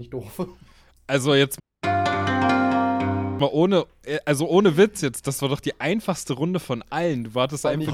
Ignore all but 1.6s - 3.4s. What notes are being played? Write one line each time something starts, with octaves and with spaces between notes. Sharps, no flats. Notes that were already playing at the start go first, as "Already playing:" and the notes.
G2 F4
D4
G2
C4
A#3
F4
A#3
G2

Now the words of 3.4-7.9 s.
mal ohne, äh, also ohne Witz jetzt, das war doch die einfachste Runde von allen. Du wartest einfach.